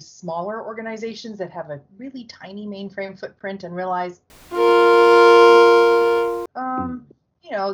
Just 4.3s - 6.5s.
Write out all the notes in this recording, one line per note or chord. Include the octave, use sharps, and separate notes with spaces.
F4 A#4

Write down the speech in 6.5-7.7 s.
um, you know,